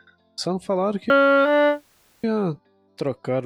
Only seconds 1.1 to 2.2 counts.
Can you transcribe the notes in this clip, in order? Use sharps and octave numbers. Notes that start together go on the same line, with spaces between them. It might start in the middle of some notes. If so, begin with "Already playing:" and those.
Already playing: C#4
D4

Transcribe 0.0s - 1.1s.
Só não falaram que